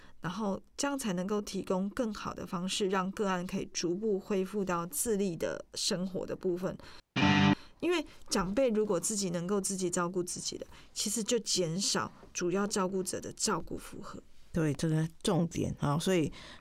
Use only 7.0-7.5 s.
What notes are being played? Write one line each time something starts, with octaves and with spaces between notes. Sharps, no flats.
C3
G2 D3